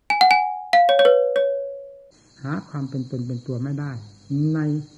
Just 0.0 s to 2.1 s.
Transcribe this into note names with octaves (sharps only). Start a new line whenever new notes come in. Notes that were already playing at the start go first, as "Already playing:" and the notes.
G#5
F#5
G#5
F5
C#5
C#5
B4
C#5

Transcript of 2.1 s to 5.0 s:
หาความเป็นตนเป็นตัวไม่ได้ใน